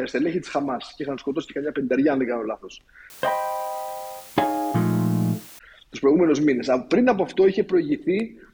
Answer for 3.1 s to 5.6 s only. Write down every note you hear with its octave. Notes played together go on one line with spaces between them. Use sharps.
C5 D#5 G5 B5
D#4 G#4 C#5 F5 G#5
A#2 F3 G#3 A3 D#4 F4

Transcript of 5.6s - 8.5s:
τους προηγούμενους μήνες. Πριν από αυτό είχε προηγηθεί